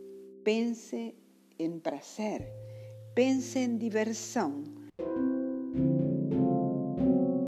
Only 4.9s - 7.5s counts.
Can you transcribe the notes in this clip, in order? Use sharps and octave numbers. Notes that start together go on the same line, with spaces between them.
E4 F#4 B4 C5
C4
D3 F3 C4 E4
F#3 G#3
C#3 F#3 G#3 C4 F4 A4
F#3 B3 C4 F#4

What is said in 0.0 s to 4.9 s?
pense em prazer, pense em diversão,